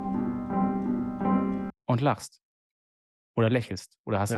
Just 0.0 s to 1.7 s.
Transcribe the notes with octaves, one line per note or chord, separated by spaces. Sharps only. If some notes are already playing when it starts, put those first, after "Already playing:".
Already playing: G3 C4
B2
G3 C4
B2
G3 C4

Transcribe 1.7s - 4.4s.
Und lachst. Oder lächelst. Oder hast ja.